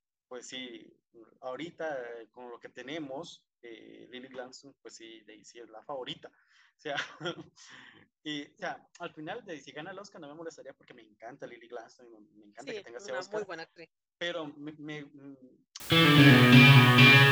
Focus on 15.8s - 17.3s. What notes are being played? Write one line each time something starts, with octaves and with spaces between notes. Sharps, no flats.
E3
D3
C#3
B2
C#3
B2
C#3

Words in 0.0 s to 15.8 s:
pues sí, ahorita eh, con lo que tenemos, eh, Lily Glanson, pues sí, Daisy es la favorita. O sea, y, o sea, al final, de si gana el Oscar, no me molestaría porque me encanta Lily Glanson me, encanta que tenga ese una Oscar. Muy buena actriz. Pero me, mm,